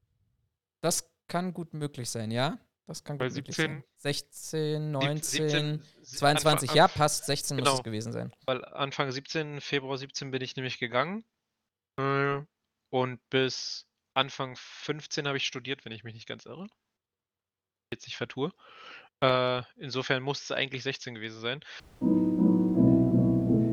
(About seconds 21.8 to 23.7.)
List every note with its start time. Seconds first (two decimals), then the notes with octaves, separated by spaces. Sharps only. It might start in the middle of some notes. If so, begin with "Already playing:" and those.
22.01 A2 F#3 B3 D#4
22.37 A2 F#3 B3 D#4
22.74 C2 B2 F#3 C4 E4
23.10 C2 B2 F#3 C4 E4
23.47 E2 B2 A3